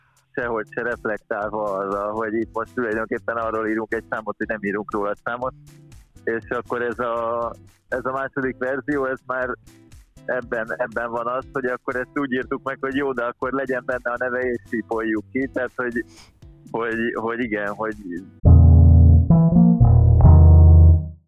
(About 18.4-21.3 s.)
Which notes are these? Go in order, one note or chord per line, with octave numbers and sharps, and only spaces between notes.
E2 A#2 C#3
E3
F3 A#3
E1 E2 A#2
E2 C3 D#3 F#3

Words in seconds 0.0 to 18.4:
sehogy se reflektálva arra, hogy itt most tulajdonképpen arról írunk egy számot, hogy nem írunk róla számot, és akkor ez a, ez a második verzió, ez már ebben, ebben van az, hogy akkor ezt úgy írtuk meg, hogy jó, de akkor legyen benne a neve, és szípoljuk ki, tehát hogy, hogy, hogy igen, hogy